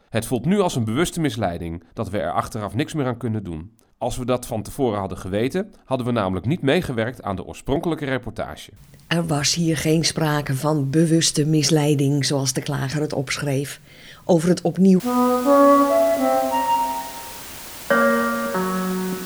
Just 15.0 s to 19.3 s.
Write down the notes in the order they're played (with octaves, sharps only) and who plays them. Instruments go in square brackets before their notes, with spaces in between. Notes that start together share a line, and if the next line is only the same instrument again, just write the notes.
[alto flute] B3
C#4
E5
C4
A#5
[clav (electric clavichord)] A#3 [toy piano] C#5
[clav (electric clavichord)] F#3